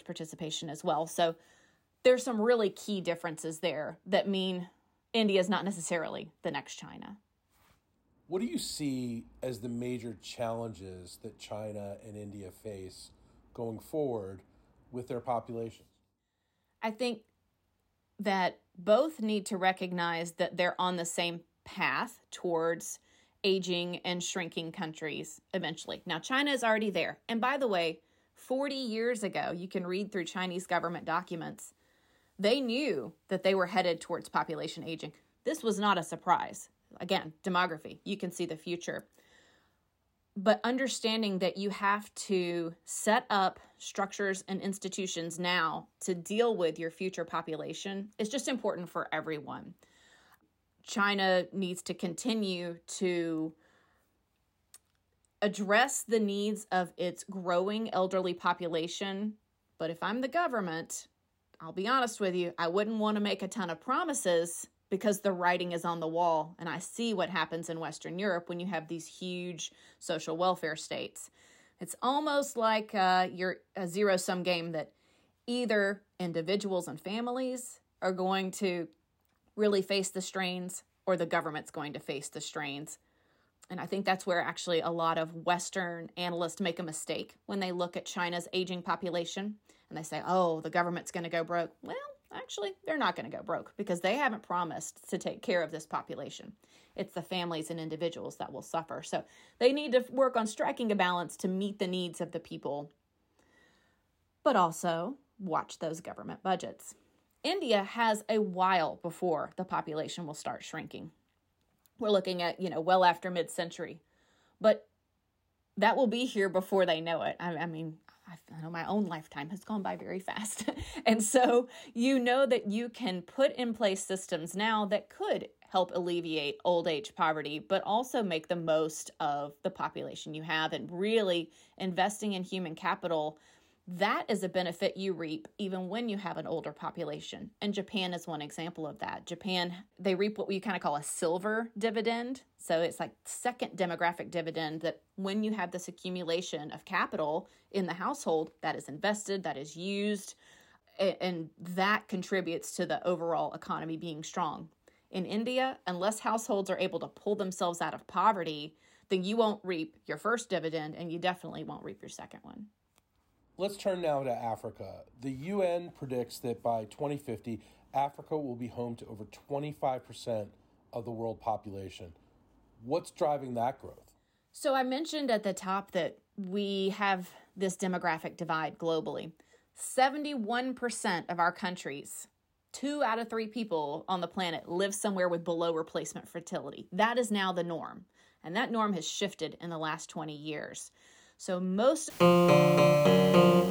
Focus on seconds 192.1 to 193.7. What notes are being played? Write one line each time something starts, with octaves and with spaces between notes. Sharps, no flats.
F3
D3
D3
F#2
F3